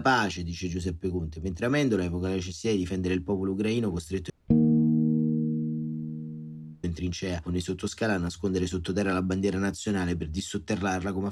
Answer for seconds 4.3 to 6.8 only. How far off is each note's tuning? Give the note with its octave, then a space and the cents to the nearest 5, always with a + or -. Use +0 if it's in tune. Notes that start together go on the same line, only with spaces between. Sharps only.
D#3 +0 A#3 +0